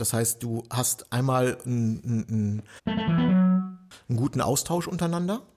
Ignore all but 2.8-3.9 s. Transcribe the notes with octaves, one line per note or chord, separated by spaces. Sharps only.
A3
A3
E3
B3
F#3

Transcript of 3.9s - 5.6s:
einen guten Austausch untereinander.